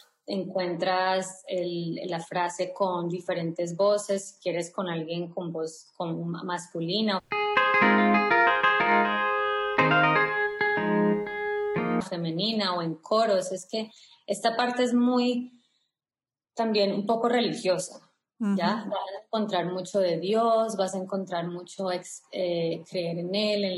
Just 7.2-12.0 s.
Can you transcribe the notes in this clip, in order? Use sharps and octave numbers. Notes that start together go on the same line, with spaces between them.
G#4
G#4 C5
G#4
G#3 C4 D#4 F4 A#4
F4
G#4
F4 A#4
G#4 C5
G#4 C5
G#3 D#4 F4 A#4
G#4 C5
D#3 C4 D#4 G#4 C5
C5 F5
A#4 D#5
G#4 C5
G#4
G#4
F3 G#3 D#4
G#4
F3 A#3 D#4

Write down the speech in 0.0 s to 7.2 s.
encuentras la frase con diferentes voces, si quieres con alguien con voz con masculina o